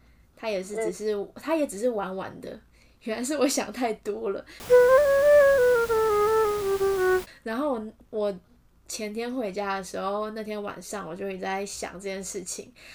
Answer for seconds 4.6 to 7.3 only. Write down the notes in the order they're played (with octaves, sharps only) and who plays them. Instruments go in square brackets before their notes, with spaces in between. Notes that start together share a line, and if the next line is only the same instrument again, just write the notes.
[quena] B4
C5
D5
C#5
D5
C#5
B4
A#4
A#4
A4
G#4
A4
G#4
G4
G4
F#4